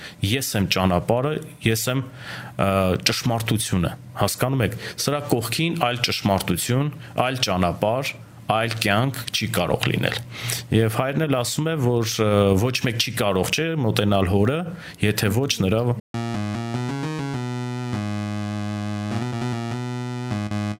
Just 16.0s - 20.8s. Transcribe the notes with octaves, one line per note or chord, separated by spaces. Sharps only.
A#2
G#2
A#2
B2
C#3
D#3
C#3
B2
G#2
A#2
B2
A#2
B2
A#2
B2
G#2
G#2